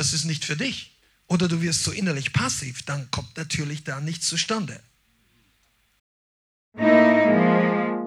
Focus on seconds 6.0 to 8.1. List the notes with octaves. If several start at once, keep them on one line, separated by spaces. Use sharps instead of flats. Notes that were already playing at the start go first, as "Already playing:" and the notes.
A2 A3 A#3 D#4 E4
F3 G#3 A#3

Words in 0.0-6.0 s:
das ist nicht für dich oder du wirst so innerlich passiv, dann kommt natürlich da nichts zustande.